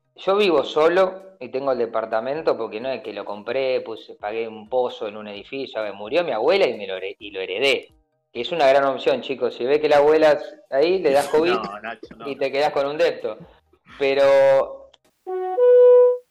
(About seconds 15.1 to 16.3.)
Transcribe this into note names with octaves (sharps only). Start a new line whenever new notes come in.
F#4
B4